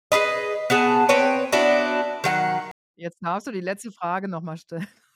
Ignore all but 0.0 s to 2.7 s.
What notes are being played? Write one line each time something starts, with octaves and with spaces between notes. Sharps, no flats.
G#4 A4 B4 D#5
B3 F#4 G#4 A5
C4 B4 C#5 G5
B3 D4 E4 F#4
D#3 F#3 F#5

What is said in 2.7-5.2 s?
jetzt darfst du die letzte Frage nochmal stellen.